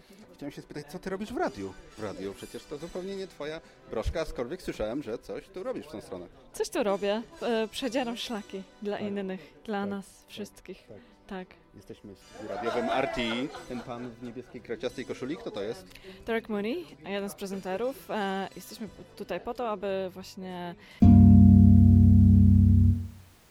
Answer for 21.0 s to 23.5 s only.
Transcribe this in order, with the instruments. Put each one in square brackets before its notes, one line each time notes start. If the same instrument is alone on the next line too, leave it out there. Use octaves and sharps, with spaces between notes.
[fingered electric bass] C2 F#2 G3 A#3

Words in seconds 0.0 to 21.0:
Chciałem się spytać, co ty robisz w radiu? W radiu przecież to zupełnie nie twoja broszka, aczkolwiek słyszałem, że coś tu robisz w tą stronę. Coś tu robię. E, Przedzieram szlaki dla tak. innych, dla tak. nas wszystkich. Tak. Tak. Jesteśmy w radiowym RTI. Ten pan w niebieskiej kraciastej koszuli, kto to jest? Derek Mooney, jeden z prezenterów. E, jesteśmy tutaj po to, aby właśnie...